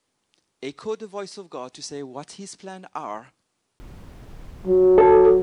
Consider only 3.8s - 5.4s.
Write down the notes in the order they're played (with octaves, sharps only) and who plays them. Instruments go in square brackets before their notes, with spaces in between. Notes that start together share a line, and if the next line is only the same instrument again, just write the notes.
[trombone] F#3
[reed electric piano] A4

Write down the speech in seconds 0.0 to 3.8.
echo the voice of God to say what his plans are.